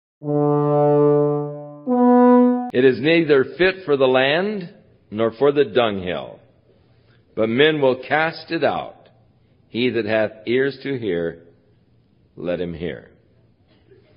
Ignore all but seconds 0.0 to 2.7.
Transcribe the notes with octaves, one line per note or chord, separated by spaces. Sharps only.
D3
B3